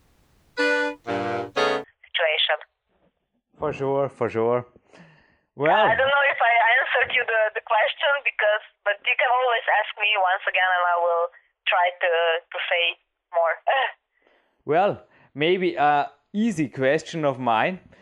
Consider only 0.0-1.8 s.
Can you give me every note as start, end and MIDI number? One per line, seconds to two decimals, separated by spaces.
0.58 0.88 62
0.58 0.88 71
1.07 1.43 43
1.07 1.43 46
1.57 1.76 49
1.57 1.76 57
1.57 1.76 59
1.57 1.76 61
1.57 1.76 63
1.57 1.76 68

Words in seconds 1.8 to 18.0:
situation. For sure, for sure. Well, I don't know if I answered you the, the question because, but you can always ask me once again, and I will try to to say more. well, maybe a easy question of mine.